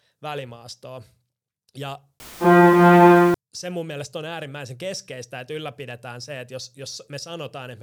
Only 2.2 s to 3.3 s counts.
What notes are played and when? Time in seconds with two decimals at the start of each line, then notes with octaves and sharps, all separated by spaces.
2.42 F3
2.76 F3